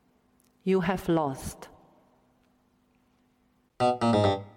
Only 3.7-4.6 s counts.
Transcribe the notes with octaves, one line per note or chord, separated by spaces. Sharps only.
B2
A#2
G#2
G2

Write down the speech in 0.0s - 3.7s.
You have lost.